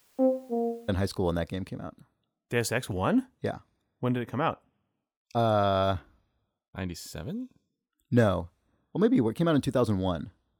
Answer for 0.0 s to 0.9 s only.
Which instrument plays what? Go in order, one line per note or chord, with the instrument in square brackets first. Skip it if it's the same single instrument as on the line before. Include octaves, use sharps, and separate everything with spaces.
[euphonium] C4
A#3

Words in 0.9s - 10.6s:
in high school when that game came out. Deus Ex One. Yeah. When did it come out? Uh, 97? no. Well, maybe it came out in 2001.